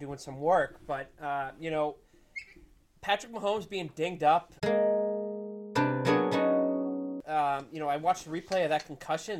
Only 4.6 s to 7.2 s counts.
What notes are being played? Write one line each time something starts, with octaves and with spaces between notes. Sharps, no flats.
G#3 A#3
C3 D4 G4 B4 C5 D5
F#3 A#3 B3 D4 G#4 C#5
B3 C#4 D#4 F#4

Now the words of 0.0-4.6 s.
doing some work. But uh, you know, Patrick Mahomes being dinged up.